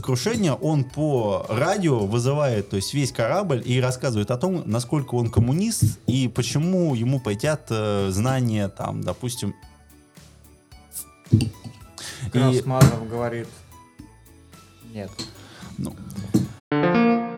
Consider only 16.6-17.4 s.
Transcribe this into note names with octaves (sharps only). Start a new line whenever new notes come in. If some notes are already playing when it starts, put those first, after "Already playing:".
D3
F3
A#3